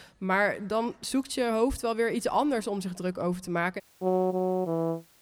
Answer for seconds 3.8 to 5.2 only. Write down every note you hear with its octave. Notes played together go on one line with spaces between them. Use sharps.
F#3
F#3
E3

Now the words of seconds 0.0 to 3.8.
Maar dan zoekt je hoofd wel weer iets anders om zich druk over te maken.